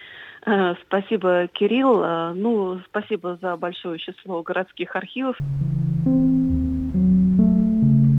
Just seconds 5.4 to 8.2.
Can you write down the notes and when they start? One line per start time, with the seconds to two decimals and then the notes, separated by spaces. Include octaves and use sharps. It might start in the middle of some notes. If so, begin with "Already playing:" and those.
Already playing: C#3
5.61 E3
6.06 C4
6.50 D#2
6.94 F#3
7.39 A3
7.82 C#3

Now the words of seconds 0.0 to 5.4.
Э, спасибо, Кирилл. Э, ну, спасибо за большое число городских архивов.